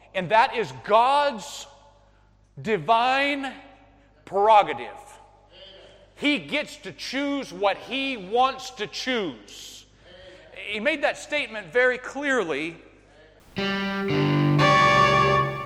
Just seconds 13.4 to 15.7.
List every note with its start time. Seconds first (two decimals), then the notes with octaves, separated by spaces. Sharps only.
13.58 G3
14.10 D3 G3
14.59 C#2 G4 C#5 D5